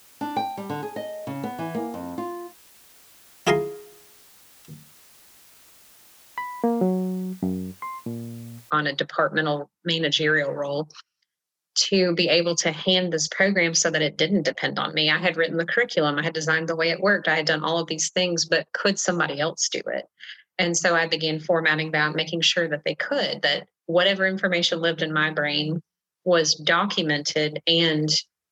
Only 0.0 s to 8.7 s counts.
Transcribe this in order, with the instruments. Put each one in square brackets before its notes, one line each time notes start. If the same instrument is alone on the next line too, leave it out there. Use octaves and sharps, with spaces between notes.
[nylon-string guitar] D4
G5
G3
D3
G#4
D#5
C#3
B3
E3
A#3
F2
F4
[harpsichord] E4 F4 G#4 G#5 A#5 C6
[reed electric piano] B5
A#3
F#3
F#2
C6
A#2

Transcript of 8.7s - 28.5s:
on a departmental managerial role to be able to hand this program so that it didn't depend on me. I had written the curriculum, I had designed the way it worked, I had done all of these things, but could somebody else do it? And so I began formatting that, making sure that they could, that whatever information lived in my brain was documented and